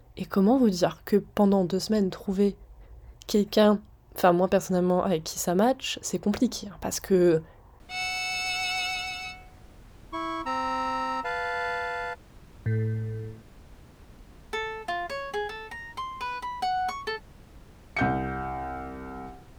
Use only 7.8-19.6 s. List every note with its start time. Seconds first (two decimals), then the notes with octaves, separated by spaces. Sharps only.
7.91 F#5 E6
10.13 E4 C#6
10.46 C4 A#5 E6
11.24 B4 F5 A5
12.66 A2
14.53 A4
14.88 F4
15.10 C#5
15.34 G#4
15.49 A4
15.71 A#5
15.97 C6
16.21 B4
16.42 B5
16.62 F#5
16.88 C#6
17.07 A4
17.97 C2 G6 C#7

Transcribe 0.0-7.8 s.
Et comment vous dire que pendant deux semaines trouver quelqu'un, enfin moi personnellement avec qui ça match, c'est compliqué, hein, parce que